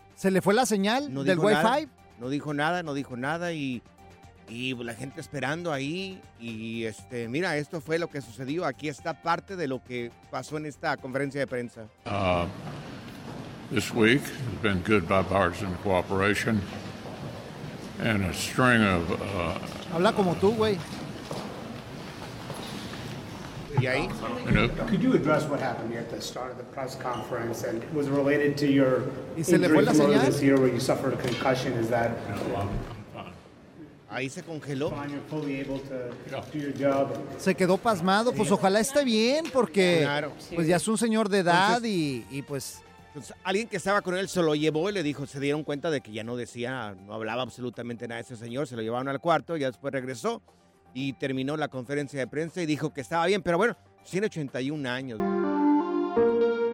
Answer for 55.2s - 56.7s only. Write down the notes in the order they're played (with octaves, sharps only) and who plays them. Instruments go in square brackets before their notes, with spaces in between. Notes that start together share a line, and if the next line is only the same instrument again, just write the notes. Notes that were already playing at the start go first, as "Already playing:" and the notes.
Already playing: [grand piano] G3 [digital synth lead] F4
[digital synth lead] D4
F4
[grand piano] A#3 [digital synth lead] A#4
[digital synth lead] A#4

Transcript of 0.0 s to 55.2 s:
¿Se le fue la señal no del Wi-Fi? No dijo nada, no dijo nada y, y la gente esperando ahí. Y este, mira, esto fue lo que sucedió. Aquí está parte de lo que pasó en esta conferencia de prensa. Uh, This week has been good bipartisan cooperation and a string of uh, Habla como tú, güey. Could you address what happened here at the start of the press conference and was it related to your ¿Y se le fue injury la from earlier señal? this year where you suffered a concussion? Is that Ahí se congeló. fine? You're fully able to do your job. Se quedó pasmado, pues ojalá esté bien, porque Claro. pues ya es un señor de edad Entonces- y, y, pues Pues, alguien que estaba con él se lo llevó y le dijo, se dieron cuenta de que ya no decía, no hablaba absolutamente nada de ese señor, se lo llevaron al cuarto, ya después regresó y terminó la conferencia de prensa y dijo que estaba bien, pero bueno, tiene 81 años.